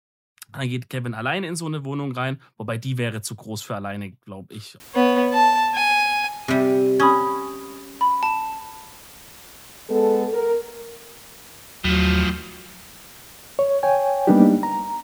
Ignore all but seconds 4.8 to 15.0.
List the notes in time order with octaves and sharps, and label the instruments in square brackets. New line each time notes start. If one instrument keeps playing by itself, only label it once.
[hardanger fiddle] B3 C#5
A5
G#5
[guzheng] C3 G3
[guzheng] C#4 [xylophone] B5 D#6 G#6
[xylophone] B5
A5
[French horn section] G#3 B3 A4
A#4
[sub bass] D#2 [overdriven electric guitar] A2 F3 [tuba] F#3
[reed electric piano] C#5
C#5 G5 G#5
G3 A#3 B3 D4 D#4 G4
A#5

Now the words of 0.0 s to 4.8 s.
dann geht Kevin alleine in so eine Wohnung rein, wobei die wäre zu groß für alleine, glaube ich.